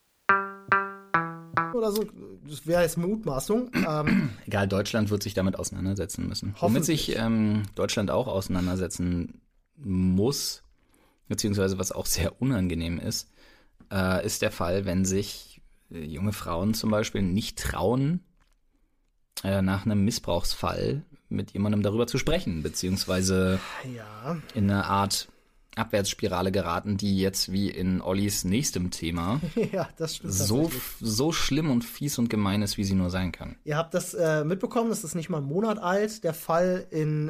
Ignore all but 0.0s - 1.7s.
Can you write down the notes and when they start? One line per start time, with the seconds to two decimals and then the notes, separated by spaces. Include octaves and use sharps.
0.29 G3
0.72 G3
1.14 E3
1.57 E3